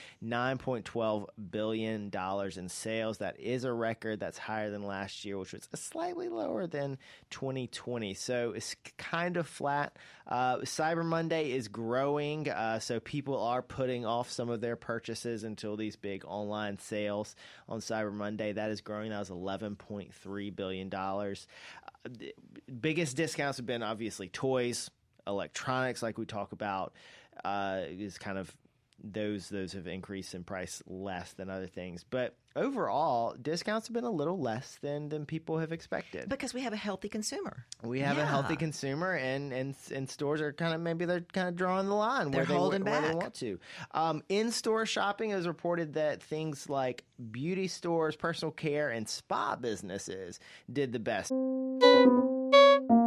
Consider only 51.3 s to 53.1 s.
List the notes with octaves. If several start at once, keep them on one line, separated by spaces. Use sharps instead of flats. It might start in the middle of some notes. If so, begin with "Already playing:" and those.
Already playing: C4
C#4 B4
C4
B3
C4
C#5
A#3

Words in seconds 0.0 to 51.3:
$9.12 billion in sales. That is a record. That's higher than last year, which was slightly lower than 2020. So it's kind of flat. Uh, Cyber Monday is growing. Uh, so people are putting off some of their purchases until these big online sales on Cyber Monday. That is growing. That was $11.3 billion. Uh, biggest discounts have been obviously toys electronics, like we talk about, uh, is kind of those those have increased in price less than other things. But overall, discounts have been a little less than than people have expected. Because we have a healthy consumer. we have a healthy consumer, and and and stores are kind of maybe they're kind of drawing the line where They're they holding where they want to. Um, in store shopping has reported that things like beauty stores, personal care, and spa businesses did the best.